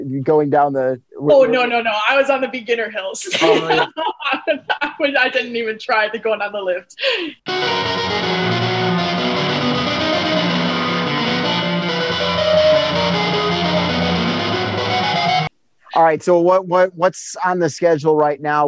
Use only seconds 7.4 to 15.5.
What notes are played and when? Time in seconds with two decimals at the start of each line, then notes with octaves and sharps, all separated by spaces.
7.48 D3 F#4
7.62 B4
7.66 F#2 A#4
7.85 F#2 A#4
7.98 A#4
8.04 F#2
8.10 G#4
8.23 F3 F#4
8.42 A#2
8.51 F4
8.61 F3 F#4
8.80 F3
8.98 F#2 F4
9.18 F#3 B3
9.36 D3 D4
9.49 B3
9.55 F#2
9.61 B3
9.75 F#2 B3
9.87 D4
9.93 F#2
10.00 D#4
10.12 F#2 F4
10.25 D#4
10.31 F3
10.37 D4
10.49 F#2 B3
10.69 F3
10.87 F3
11.06 D3
11.18 A#3
11.25 F3 B3
11.43 F3 D4
11.63 F3
11.82 F3
11.89 B4
12.00 F2 B4
12.12 B4
12.19 F2 D5
12.38 F2 D#5
12.57 D3 D#5
12.76 F2 D5
12.95 F3 A#4
13.13 D3 G#4
13.32 F2 G#4
13.51 F3 F4
13.64 D#4
13.70 F2
13.77 D4
13.89 F2 B3
14.02 B3
14.08 F3
14.15 A#3
14.27 G#2 B3
14.39 F4
14.45 F#3
14.53 F#4
14.65 G#2
14.78 B4
14.84 F#3
14.90 F#5
15.03 D#3 G#5
15.16 F5
15.22 D#3
15.28 F#5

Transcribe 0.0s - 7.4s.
going down the. Oh no no no! I was on the beginner hills. Oh, yeah. I didn't even try the going on the lift.